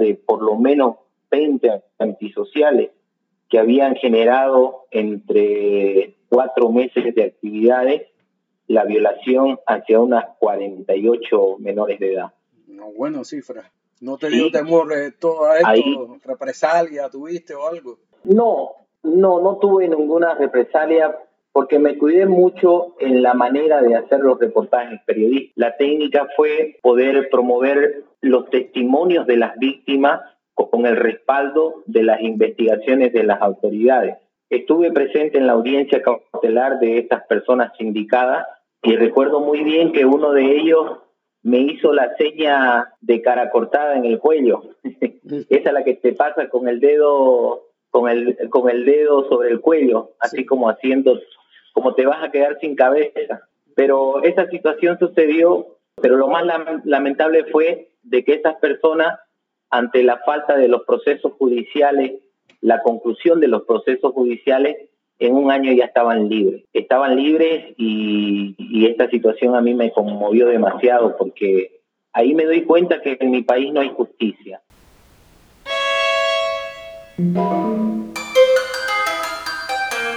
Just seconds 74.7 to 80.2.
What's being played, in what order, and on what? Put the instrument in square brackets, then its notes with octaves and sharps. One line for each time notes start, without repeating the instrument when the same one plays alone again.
[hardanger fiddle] C#5 E5
[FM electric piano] F3
[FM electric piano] F#3 G#4 B4 [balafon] D#5 F5 B5
[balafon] E4 [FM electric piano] B4 D5 D#5
[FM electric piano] A3
[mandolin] D6
C5
F#6
G6
G#4
E4
F6
G6
G5
A#3